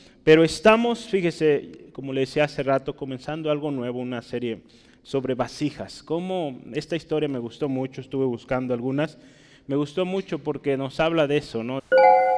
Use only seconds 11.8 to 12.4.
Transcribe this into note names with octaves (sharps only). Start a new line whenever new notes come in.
C5
G#5
F#5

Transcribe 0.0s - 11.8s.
Pero estamos, fíjese, como le decía hace rato, comenzando algo nuevo, una serie sobre vasijas. Como esta historia me gustó mucho, estuve buscando algunas. Me gustó mucho porque nos habla de eso, ¿no?